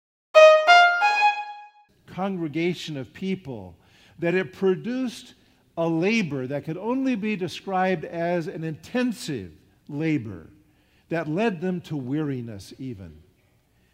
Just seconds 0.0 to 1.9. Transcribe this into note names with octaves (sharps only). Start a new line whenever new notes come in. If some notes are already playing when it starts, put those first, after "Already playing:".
D#5
F5
G#5